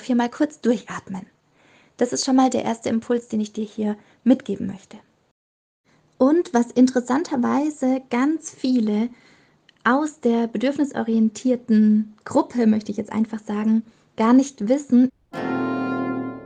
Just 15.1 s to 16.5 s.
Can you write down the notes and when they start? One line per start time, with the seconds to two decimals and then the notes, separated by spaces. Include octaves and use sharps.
15.33 D#1 F#3 A3 C4 D#4 F4